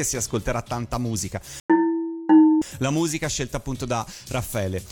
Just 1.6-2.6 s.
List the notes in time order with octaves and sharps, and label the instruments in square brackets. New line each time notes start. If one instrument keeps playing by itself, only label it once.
[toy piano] E4
D#4